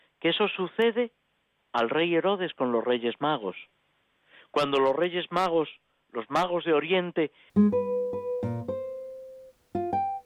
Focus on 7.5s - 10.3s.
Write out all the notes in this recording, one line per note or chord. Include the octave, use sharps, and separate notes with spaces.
G#3
B4
B4
A#2
C5
F4
G5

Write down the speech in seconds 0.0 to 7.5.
que eso sucede al rey Herodes con los reyes magos. Cuando los reyes magos, los magos de Oriente,